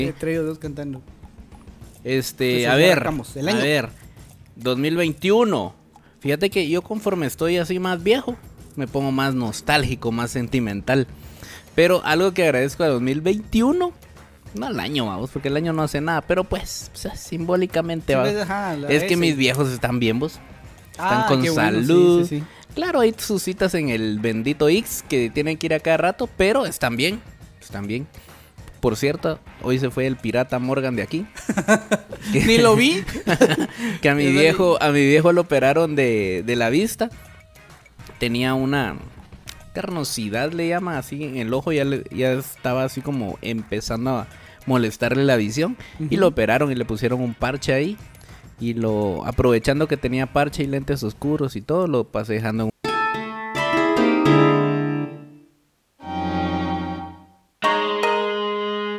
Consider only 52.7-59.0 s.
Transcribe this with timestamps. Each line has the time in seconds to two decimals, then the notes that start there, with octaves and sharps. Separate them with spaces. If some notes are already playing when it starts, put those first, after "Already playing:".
52.84 A4 G#5
53.14 A3
53.55 D5 E5 B5 C6
53.73 E4 G#4
53.96 A#3 C4 D#4 G4
54.25 D3 G#3 E4 G#4
56.03 F2 F#3 C#4 D#4 G5
57.64 G#3 D#4 C#5 A#5
58.03 A#4 D#5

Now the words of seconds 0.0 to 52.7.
He traído dos cantando. Este, Entonces, a ver, el a año. ver, 2021. Fíjate que yo conforme estoy así más viejo, me pongo más nostálgico, más sentimental. Pero algo que agradezco a 2021, no al año, vamos, porque el año no hace nada, pero pues, o sea, simbólicamente, Sí, va. ajá, Es que mis viejos están bien, vos. Están Ah, con qué bueno, sí, salud. sí, sí. Claro, hay sus citas en el bendito X que tienen que ir a cada rato, pero están bien, están bien. Por cierto, hoy se fue el pirata Morgan de aquí. Ni lo vi. que a mi viejo, a mi viejo lo operaron de, de la vista. Tenía una carnosidad, le llama así, en el ojo ya, le- ya estaba así como empezando a molestarle la visión. Y lo operaron y le pusieron un parche ahí. Y lo, aprovechando que tenía parche y lentes oscuros y todo, lo pasé dejando en